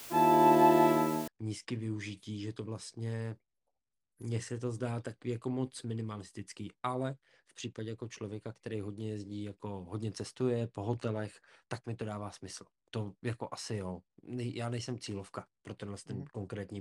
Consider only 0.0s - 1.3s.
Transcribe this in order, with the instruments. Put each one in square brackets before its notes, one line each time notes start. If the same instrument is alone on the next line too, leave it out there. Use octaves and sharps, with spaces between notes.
[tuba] D#2 [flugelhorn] E4 [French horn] F4 [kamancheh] A5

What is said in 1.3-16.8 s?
nízky využití, že to vlastně mně se to zdá takový jako moc minimalistický, ale v případě jako člověka, který hodně jezdí, jako hodně cestuje po hotelech, tak mi to dává smysl. To jako asi jo. Já nejsem cílovka pro tenhle ten mm. konkrétní